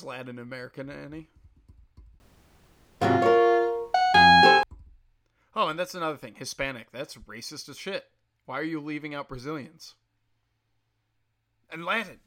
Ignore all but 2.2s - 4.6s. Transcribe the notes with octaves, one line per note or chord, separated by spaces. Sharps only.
G#2 C3 F#3 F4
A#4 C#5
F#5
F2 G#5
G4 A4 C5